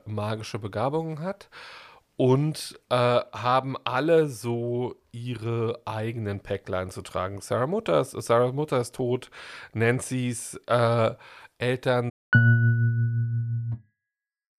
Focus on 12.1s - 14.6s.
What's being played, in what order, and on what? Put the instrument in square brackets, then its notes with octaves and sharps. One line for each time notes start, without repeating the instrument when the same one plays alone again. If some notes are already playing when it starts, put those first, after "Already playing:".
[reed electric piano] A#2 F#6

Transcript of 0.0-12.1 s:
magische Begabungen hat und äh, haben alle so ihre eigenen Päcklein zu tragen. Sarah Mutter ist, Sarah Mutter ist tot, Nancy's äh, Eltern